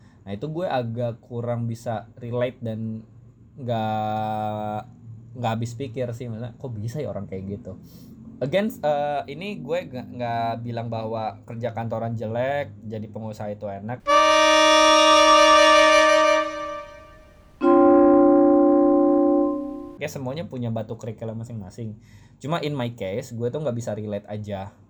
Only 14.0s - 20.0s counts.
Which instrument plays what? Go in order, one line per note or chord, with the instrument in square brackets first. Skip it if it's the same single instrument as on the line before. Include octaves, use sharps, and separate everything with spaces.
[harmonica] D#4 D5
[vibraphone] C4 D4 F4 C#5 G5 C6